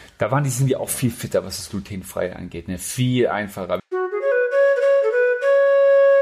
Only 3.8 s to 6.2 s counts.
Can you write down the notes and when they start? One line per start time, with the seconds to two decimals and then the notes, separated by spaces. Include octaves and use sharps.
3.92 F#4
4.12 G#4
4.21 C#5
4.32 B4
4.51 C#5
4.76 B4
4.81 C#5
5.03 A4
5.12 B4
5.41 C#5